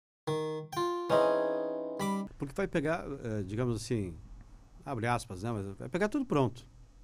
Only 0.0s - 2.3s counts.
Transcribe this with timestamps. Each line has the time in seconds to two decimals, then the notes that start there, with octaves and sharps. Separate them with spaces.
0.28 D#3
0.73 F4 G5
1.10 E3 C4 C#4 D#4 G#4
2.00 G3 B5 D6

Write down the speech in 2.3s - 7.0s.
Porque vai pegar, é, digamos assim, abre aspas, né? mas vai pegar tudo pronto.